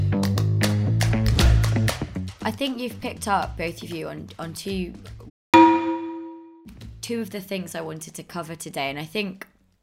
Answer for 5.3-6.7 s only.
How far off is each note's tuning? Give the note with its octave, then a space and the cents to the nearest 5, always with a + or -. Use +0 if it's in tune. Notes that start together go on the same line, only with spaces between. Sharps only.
E4 +0 C5 +0 A#5 +35